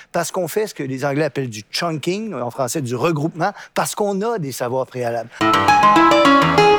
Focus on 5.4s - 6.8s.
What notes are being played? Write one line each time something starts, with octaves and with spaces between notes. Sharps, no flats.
A2
G2
G#5
G#3
E4
D5
C#4
E2
G#4